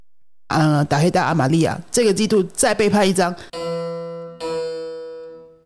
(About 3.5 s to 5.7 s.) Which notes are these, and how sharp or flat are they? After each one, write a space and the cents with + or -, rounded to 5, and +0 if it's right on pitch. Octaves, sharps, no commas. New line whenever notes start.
E3 +30
E3 -25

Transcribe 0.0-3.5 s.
呃打黑达阿玛利亚，这个季度再被判一张，